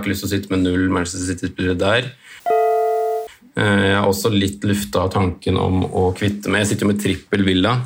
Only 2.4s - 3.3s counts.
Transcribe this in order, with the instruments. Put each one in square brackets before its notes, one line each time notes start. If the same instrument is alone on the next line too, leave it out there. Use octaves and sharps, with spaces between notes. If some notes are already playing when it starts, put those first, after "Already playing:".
[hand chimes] A4 E5 F5